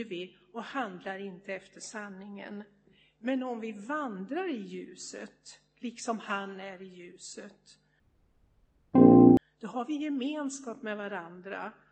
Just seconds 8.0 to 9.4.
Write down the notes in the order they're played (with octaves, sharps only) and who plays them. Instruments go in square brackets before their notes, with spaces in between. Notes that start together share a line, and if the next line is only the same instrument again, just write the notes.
[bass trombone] A#1 [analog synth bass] C4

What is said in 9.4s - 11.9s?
då har vi gemenskap med varandra